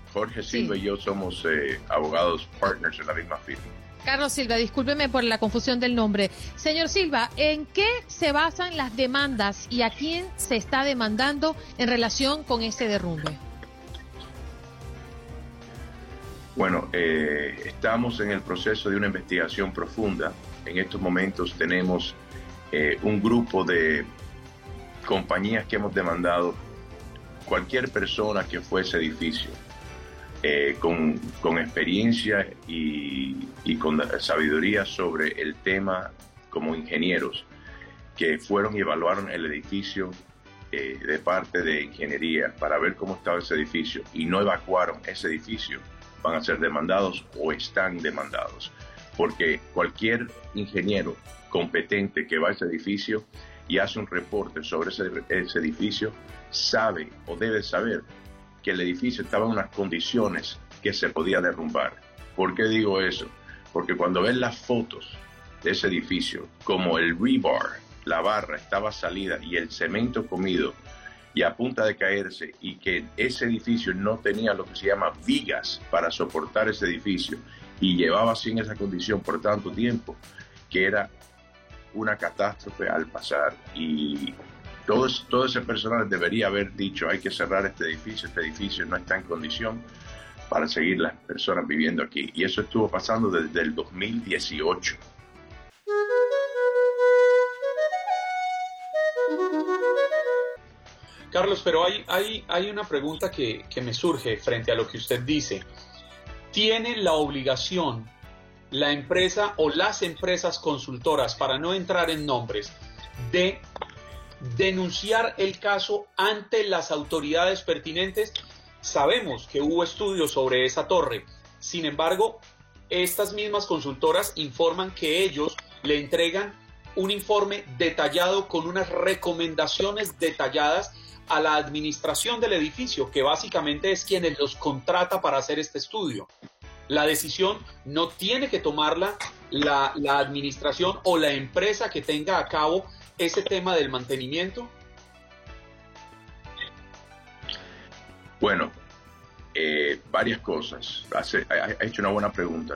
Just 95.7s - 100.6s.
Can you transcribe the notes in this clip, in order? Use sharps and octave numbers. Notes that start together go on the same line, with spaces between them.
G#4
B4
C#5
B4
B4
B4
C#5
D#5
F#5
G#5
F#5
D#5
B4
D#4
F#4
D#4
F#4
B4
C#5
D#5
B4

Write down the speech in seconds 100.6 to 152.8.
Carlos, pero hay, hay, hay una pregunta que, que me surge frente a lo que usted dice. ¿Tiene la obligación la empresa o las empresas consultoras, para no entrar en nombres, de denunciar el caso ante las autoridades pertinentes? Sabemos que hubo estudios sobre esa torre. Sin embargo, estas mismas consultoras informan que ellos le entregan un informe detallado con unas recomendaciones detalladas a la administración del edificio, que básicamente es quien los contrata para hacer este estudio. La decisión no tiene que tomarla la, administración o la empresa que tenga a cabo ese tema del mantenimiento. Bueno, eh, varias cosas. ha hecho una buena pregunta.